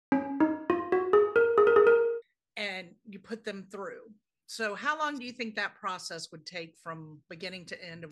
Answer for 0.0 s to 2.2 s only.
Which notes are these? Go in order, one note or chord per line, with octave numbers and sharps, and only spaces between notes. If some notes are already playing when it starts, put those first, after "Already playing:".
C#4
D#4
F4
F#4
G#4
A#4
G#4
A#4
G#4
A#4